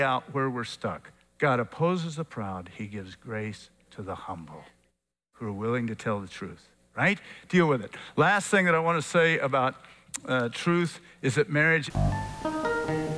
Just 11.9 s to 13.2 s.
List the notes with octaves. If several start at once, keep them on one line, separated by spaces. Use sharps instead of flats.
G1
A5
D#4
A#4
D#3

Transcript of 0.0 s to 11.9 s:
out where we're stuck. God opposes the proud, He gives grace to the humble who are willing to tell the truth, right? Deal with it. Last thing that I want to say about uh, truth is that marriage